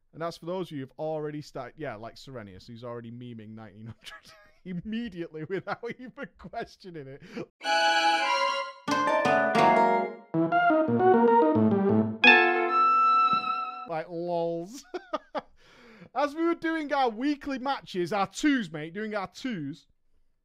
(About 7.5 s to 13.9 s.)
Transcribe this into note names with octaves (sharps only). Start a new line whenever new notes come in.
E4 G#5 E6 F#6 G6 D7
C#5 B5 C6 F6
D4 C5
D#4 D5 A5
C#3 A3 B3
F2 E3 F#3 G#3 A#3 F5
A#4
E3
F5
D#4
A#2
F#4
A#3
A#4
D#4
A2
G3
A2
B3 F4 A4 G#5 A5
E6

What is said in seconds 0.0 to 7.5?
And that's for those of you who've already started, yeah, like Serenius, who's already memeing 1900 immediately without even questioning it.